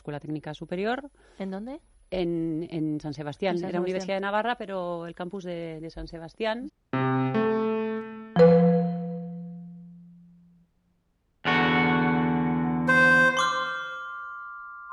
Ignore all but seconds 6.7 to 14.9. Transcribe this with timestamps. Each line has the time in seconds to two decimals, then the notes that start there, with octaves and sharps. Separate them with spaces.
6.93 C3
7.34 A3
8.36 F3 B4
11.45 E2 D3 F#4
12.88 C5
13.37 C6 D6 F6